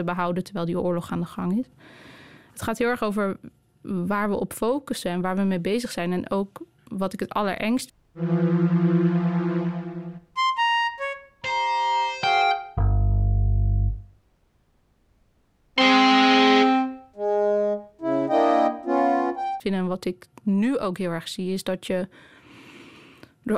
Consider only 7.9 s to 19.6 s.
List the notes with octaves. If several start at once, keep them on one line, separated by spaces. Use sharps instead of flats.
E3 F3
C6
A#5
C#5
G4 C5 A#5
F#4 G#4 F5 G5
G1
C4 G#4 C6
G#3
C#3 E4
A#3 D4 E4 D#5 G5
B3 C#4 F4
G5